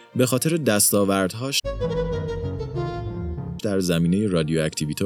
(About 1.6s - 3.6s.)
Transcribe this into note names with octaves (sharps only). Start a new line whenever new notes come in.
G#1 C#5
G#2 E3 B4
A#4
G#1 B4
F#2 D#3 A#4
F#1 A#4
F#2 C#3 A#4
C2 A4
C3 D#3 F4
A1
G#2 F3
D#2
C#3 F3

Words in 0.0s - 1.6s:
به خاطر دستاوردهاش